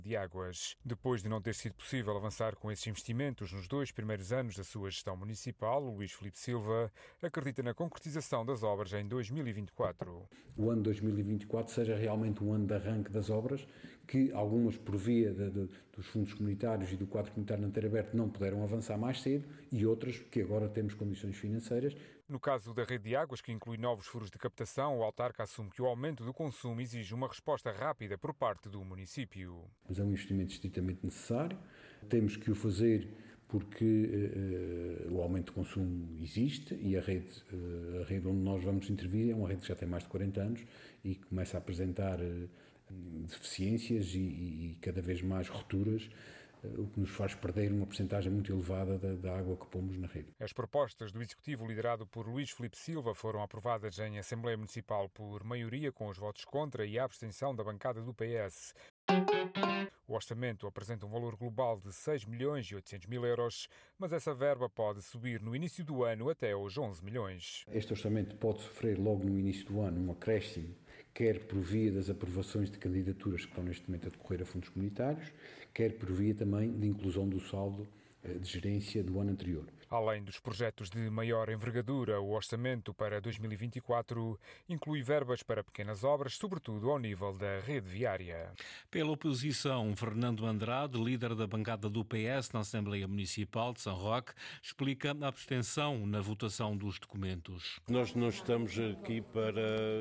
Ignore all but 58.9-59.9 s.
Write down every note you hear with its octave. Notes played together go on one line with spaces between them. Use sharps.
F#3 G4
G#4
F#3
G3
F4
G3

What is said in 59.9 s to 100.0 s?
O orçamento apresenta um valor global de 6 milhões e 800 mil euros, mas essa verba pode subir no início do ano até aos 11 milhões. Este orçamento pode sofrer logo no início do ano um acréscimo quer por via das aprovações de candidaturas que estão neste momento a decorrer a fundos comunitários, quer por via também de inclusão do saldo de gerência do ano anterior. Além dos projetos de maior envergadura, o orçamento para 2024 inclui verbas para pequenas obras, sobretudo ao nível da rede viária. Pela oposição, Fernando Andrade, líder da bancada do PS na Assembleia Municipal de São Roque, explica a abstenção na votação dos documentos. Nós não estamos aqui para